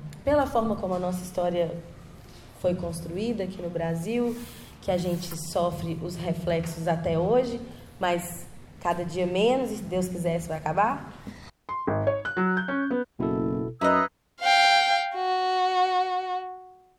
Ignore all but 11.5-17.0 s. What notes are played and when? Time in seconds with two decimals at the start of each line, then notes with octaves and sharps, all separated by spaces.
11.69 C6
11.87 G#1
12.07 C#5
12.25 F#6
12.37 F#3
12.57 G6
12.68 C#4
12.91 B3
13.19 F#1 B2 E4 A4
13.81 F#2 D#4 B4 D#5 E5 B5 E6 G#6
14.41 F5 G5
15.15 F#4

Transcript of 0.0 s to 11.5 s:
pela forma como a nossa história foi construída aqui no Brasil, que a gente sofre os reflexos até hoje, mas cada dia menos, e se Deus quiser isso vai acabar.